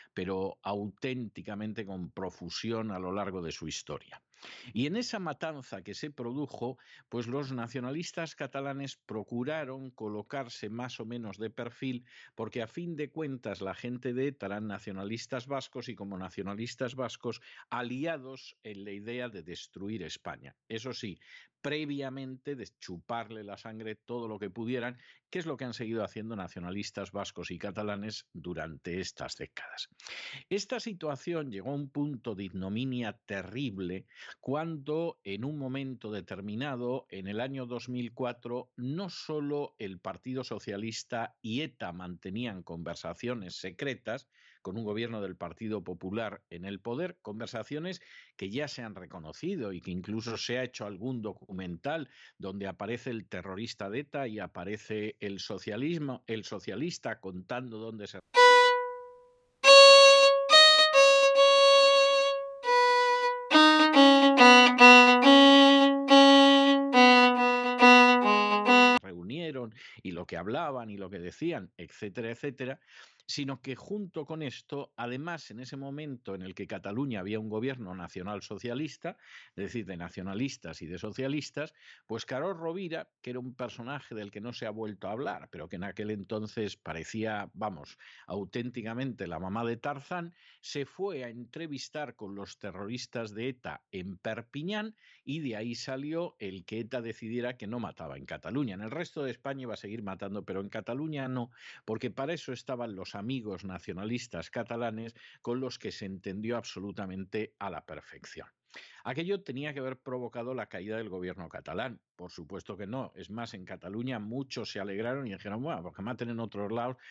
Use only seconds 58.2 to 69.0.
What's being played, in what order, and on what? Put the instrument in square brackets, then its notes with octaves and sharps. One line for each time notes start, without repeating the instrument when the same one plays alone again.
[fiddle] B4
C#5
D#5
C#5
C#5
B4
D#4
C#4
B3
B3
C#4
C#4
B3
B3
B3
G#3
B3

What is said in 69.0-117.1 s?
reunieron y lo que hablaban y lo que decían, etcétera, etcétera sino que junto con esto, además, en ese momento en el que Cataluña había un gobierno nacional socialista, es decir, de nacionalistas y de socialistas, pues Carol Rovira, que era un personaje del que no se ha vuelto a hablar, pero que en aquel entonces parecía, vamos, auténticamente la mamá de Tarzán, se fue a entrevistar con los terroristas de ETA en Perpiñán y de ahí salió el que ETA decidiera que no mataba en Cataluña. En el resto de España iba a seguir matando, pero en Cataluña no, porque para eso estaban los amigos nacionalistas catalanes con los que se entendió absolutamente a la perfección. Aquello tenía que haber provocado la caída del gobierno catalán. Por supuesto que no. Es más, en Cataluña muchos se alegraron y dijeron, bueno, porque maten en otros lados,